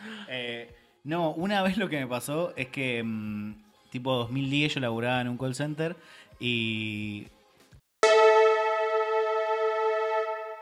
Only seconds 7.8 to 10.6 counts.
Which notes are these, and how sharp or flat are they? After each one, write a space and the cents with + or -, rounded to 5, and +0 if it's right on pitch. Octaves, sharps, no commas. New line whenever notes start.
A4 -5 E5 -25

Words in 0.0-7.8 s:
suerte. Eh, no, una vez lo que me pasó es que, mm, tipo 2010, yo laburaba en un call center y